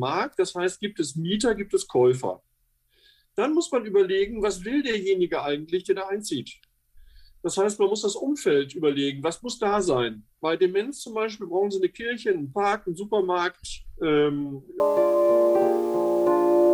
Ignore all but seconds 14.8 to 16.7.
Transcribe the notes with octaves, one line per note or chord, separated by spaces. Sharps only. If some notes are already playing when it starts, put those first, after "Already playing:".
Already playing: G#3 D4
F4 D5
A#3
G4
A#3 G#4
F3
D4 F4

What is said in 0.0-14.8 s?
Markt? Das heißt, gibt es Mieter, gibt es Käufer? Dann muss man überlegen, was will derjenige eigentlich, der da einzieht? Das heißt, man muss das Umfeld überlegen, was muss da sein? Bei Demenz zum Beispiel brauchen sie eine Kirche, einen Park, einen Supermarkt, ähm,